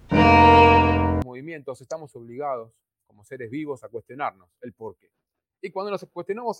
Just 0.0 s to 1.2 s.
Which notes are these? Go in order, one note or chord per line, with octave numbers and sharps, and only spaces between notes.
F1 A#3 A#4 D7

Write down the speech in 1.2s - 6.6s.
movimientos estamos obligados como seres vivos a cuestionarnos el por qué. Y cuando nos cuestionamos